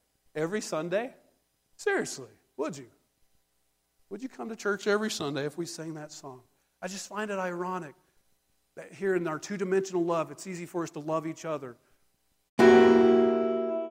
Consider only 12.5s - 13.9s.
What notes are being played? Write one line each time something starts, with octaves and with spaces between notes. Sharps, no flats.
A#3 E4 F#4 G4